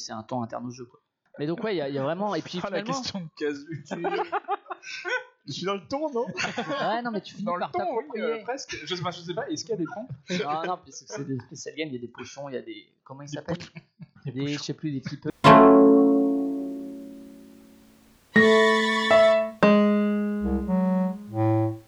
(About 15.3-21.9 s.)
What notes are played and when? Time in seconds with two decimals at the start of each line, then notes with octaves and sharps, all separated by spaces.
15.44 F#3 A3 C#4 E4 F4
18.36 A3 B5 C#6 A6 A#6
19.11 E5
19.63 G#3
20.42 C2
20.67 F#3
21.30 A2